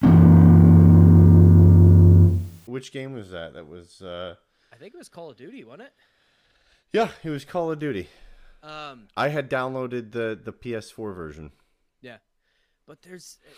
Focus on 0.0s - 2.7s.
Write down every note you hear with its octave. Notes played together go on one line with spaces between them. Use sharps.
F#2 E3 A#3 C#4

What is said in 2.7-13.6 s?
which game was that? That was uh I think it was Call of Duty, wasn't it? yeah, it was Call of Duty. Um, I had downloaded the the PS4 version. yeah. But there's